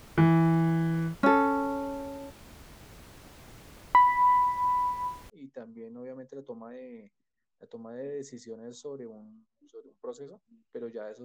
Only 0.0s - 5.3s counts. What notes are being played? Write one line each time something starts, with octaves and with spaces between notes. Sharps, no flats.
E3
C#4 A4
B5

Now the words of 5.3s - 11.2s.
y también, obviamente, la toma de la toma de decisiones sobre un, sobre un proceso, pero ya eso